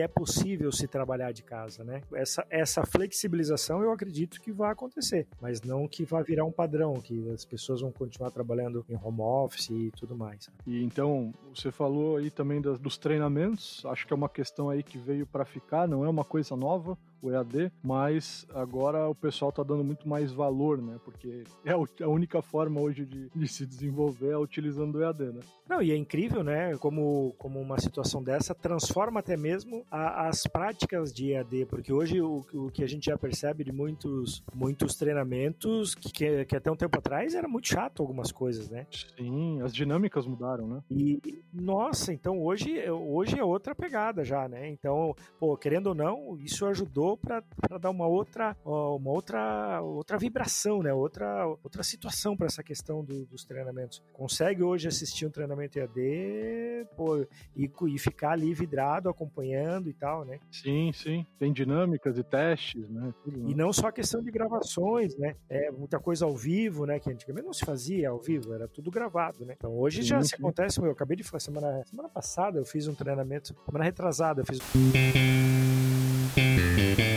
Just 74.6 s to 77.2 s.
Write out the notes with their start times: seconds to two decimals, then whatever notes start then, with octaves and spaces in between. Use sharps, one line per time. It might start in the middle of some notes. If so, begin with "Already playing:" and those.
74.75 C3
74.94 C3
75.15 C3
76.37 C3
76.57 F2
76.77 G2
76.98 A2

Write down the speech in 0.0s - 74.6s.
é possível se trabalhar de casa, né? Essa, essa flexibilização eu acredito que vai acontecer, mas não que vai virar um padrão, que as pessoas vão continuar trabalhando em home office e tudo mais. E então, você falou aí também das, dos treinamentos, acho que é uma questão aí que veio para ficar, não é uma coisa nova o EAD, mas agora o pessoal está dando muito mais valor, né? Porque é a única forma hoje de, de, se desenvolver é utilizando o EAD, né? Não, e é incrível, né? Como, como uma situação dessa transforma até mesmo a, as práticas de EAD, porque hoje o, o, que a gente já percebe de muitos, muitos treinamentos que, que, que até um tempo atrás era muito chato algumas coisas, né? Sim, as dinâmicas mudaram, né? E, nossa, então hoje, hoje é outra pegada já, né? Então, pô, querendo ou não, isso ajudou para dar uma outra, uma outra, outra vibração, né? Outra, outra situação para essa questão do, dos treinamentos. Consegue hoje assistir um treinamento EAD pô, e, e ficar ali vidrado, acompanhando e tal, né? Sim, sim. Tem dinâmicas e testes, né? Tudo, né? E não só a questão de gravações, né? É muita coisa ao vivo, né? Que antigamente não se fazia ao vivo, era tudo gravado, né? Então hoje sim, já sim. se acontece, eu acabei de falar semana, semana passada, eu fiz um treinamento, semana retrasada, eu fiz